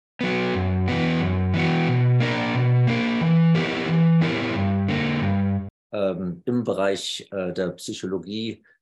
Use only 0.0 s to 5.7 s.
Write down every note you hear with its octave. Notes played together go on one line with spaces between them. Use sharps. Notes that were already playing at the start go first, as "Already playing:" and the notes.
F#3 B3
F#2
E3 B3 F#4
F#2
E3 B3 F#4
B2
A#3 D4 A#4
B2
A#3 D4 A#4
E3
B3 E4 G4 A#4
E3
B3 E4 G4 A#4
G2
D3 A#3
G2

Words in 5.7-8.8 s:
ähm, im Bereich äh, der Psychologie